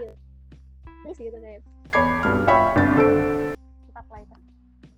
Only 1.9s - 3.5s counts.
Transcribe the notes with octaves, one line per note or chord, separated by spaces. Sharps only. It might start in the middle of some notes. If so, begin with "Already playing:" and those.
E2 C#5 B5 D6 G#6 C7
B1 G2 F6
F4 C#5 E5 G5 B5 C#6
G1 C2 A6
D3 A4 C5 D7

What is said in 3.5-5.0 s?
tetap lah itu